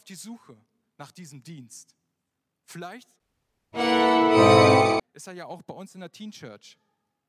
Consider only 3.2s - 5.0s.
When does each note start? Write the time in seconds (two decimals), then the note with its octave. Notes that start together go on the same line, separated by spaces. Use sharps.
3.76 A#3 E4 A4 B4 E5 F#5
4.34 G#2 B2 C4 D6 D#6 C#7